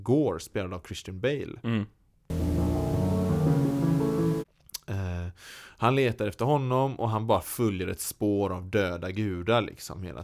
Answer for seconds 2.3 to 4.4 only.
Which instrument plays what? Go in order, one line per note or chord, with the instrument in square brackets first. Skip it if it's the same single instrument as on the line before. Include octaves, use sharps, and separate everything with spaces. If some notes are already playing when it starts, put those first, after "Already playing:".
Already playing: [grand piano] E1
A#1
A#1
D3
F#2
A3
D#2
C#3
C#3
E3
A3
E3